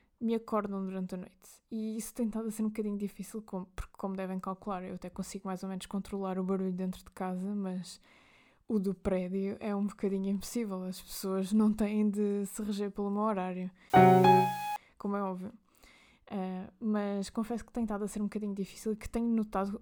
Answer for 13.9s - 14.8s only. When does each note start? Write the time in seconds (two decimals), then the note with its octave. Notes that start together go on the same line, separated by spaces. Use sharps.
13.93 C3 F#3 F#5
14.24 G#5